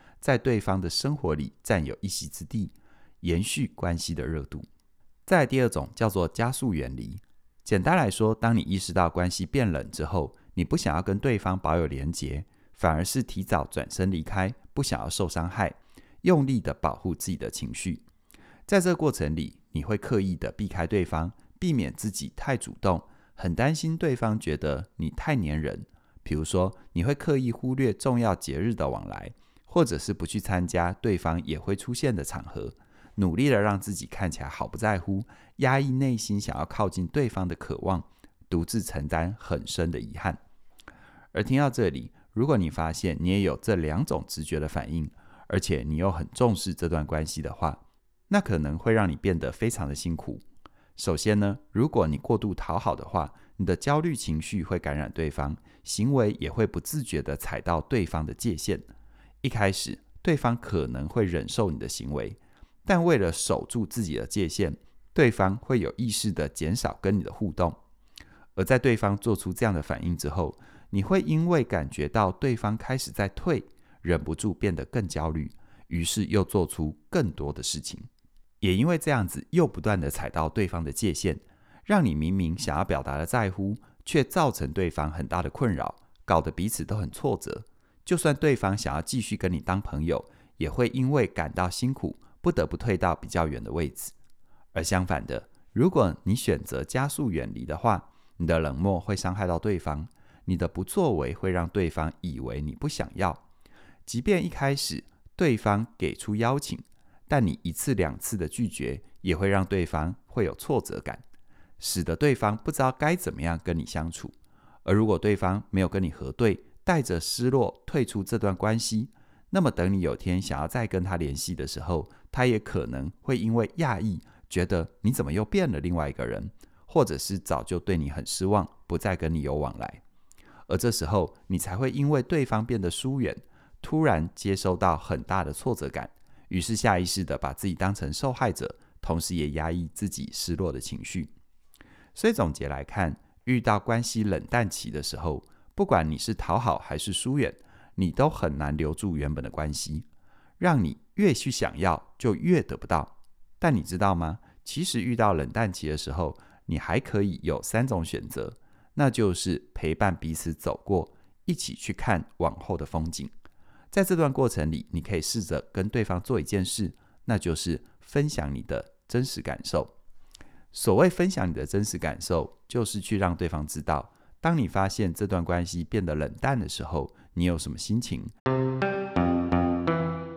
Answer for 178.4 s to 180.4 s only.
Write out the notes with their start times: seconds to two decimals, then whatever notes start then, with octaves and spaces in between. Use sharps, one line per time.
178.46 C3
178.82 G3
179.16 F2
179.52 F2
179.87 E3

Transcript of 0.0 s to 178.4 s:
在对方的生活里占有一席之地，延续关系的热度。再第二种叫做加速远离。简单来说，当你意识到关系变冷之后，你不想要跟对方保有连结。反而是提早转身离开，不想要受伤害，用力的保护自己的情绪。在这过程里，你会刻意的避开对方，避免自己太主动，很担心对方觉得你太黏人。比如说，你会刻意忽略重要节日的往来，或者是不去参加对方也会出现的场合，努力的让自己看起来毫不在乎，压抑内心想要靠近对方的渴望，独自承担很深的遗憾。而听到这里，如果你发现你也有这两种直觉的反应，而且你又很重视这段关系的话，那可能会让你变得非常的辛苦。首先呢，如果你过度讨好的话，你的焦虑情绪会感染对方，行为也会不自觉地踩到对方的界限。一开始，对方可能会忍受你的行为，但为了守住自己的界限，对方会有意识地减少跟你的互动。而在对方做出这样的反应之后，你会因为感觉到对方开始在退，忍不住变得更焦虑，于是又做出更多的事情。也因为这样子，又不断地踩到对方的界限，让你明明想要表达的在乎，却造成对方很大的困扰，搞得彼此都很挫折。就算对方想要继续跟你当朋友，也会因为感到辛苦，不得不退到比较远的位置。而相反的，如果你选择加速远离的话，你的冷漠会伤害到对方。你的不作为会让对方以为你不想要，即便一开始对方给出邀请，但你一次两次的拒绝也会让对方会有挫折感，使得对方不知道该怎么样跟你相处。而如果对方没有跟你核对，带着失落退出这段关系，那么等你有天想要再跟他联系的时候，他也可能会因为讶异，觉得你怎么又变了另外一个人，或者是早就对你很失望，不再跟你有往来。而这时候，你才会因为对方变得疏远，突然接收到很大的挫折感，于是下意识地把自己当成受害者，同时也压抑自己失落的情绪。所以总结来看，遇到关系冷淡期的时候，不管你是讨好还是疏远，你都很难留住原本的关系，让你越去想要就越得不到。但你知道吗？其实遇到冷淡期的时候，你还可以有三种选择。那就是陪伴彼此走过，一起去看往后的风景。在这段过程里，你可以试着跟对方做一件事，那就是分享你的真实感受。所谓分享你的真实感受，就是去让对方知道，当你发现这段关系变得冷淡的时候，你有什么心情，